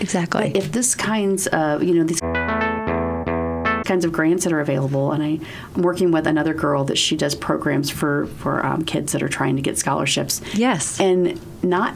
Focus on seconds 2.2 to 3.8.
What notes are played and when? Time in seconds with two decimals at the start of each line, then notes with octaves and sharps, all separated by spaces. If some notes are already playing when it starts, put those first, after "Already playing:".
Already playing: E2
2.35 B4
2.48 A3
2.61 A4
2.87 E2
3.27 E2
3.65 A3 A4